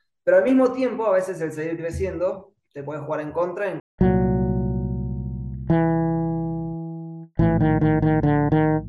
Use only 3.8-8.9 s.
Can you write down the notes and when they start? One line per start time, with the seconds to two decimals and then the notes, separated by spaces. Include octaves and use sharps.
4.01 C2 A#2 F#3
5.70 E3
7.39 A#1 A2 E3
7.61 D#3
7.81 D#3
8.02 D#3
8.23 D3
8.52 D#3